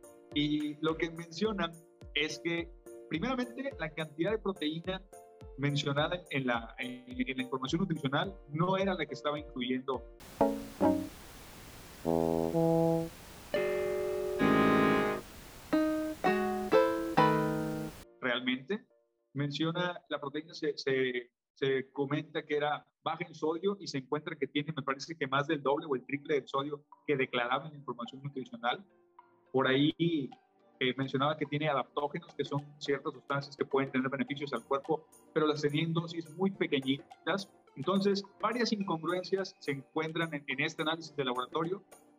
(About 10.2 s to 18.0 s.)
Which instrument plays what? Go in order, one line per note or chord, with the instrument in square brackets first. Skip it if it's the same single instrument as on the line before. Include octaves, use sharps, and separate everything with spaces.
[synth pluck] A3 C#4 A#4
G2 F#3 C#4 D#4
[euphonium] E2
E3
[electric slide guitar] F#4 G#4 D5
[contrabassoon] A1 [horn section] C3 D#3 G#3
[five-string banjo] D#4
G#3 F#4 F#5
E4 A4 C5
D#3 A3 A4 B4 B5